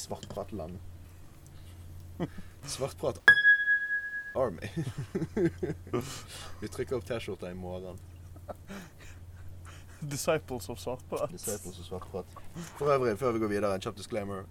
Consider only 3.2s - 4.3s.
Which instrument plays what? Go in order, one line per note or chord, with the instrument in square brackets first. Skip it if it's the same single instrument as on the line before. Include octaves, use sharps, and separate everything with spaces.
[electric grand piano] G#6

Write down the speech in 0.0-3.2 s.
svartpratland. Svartprat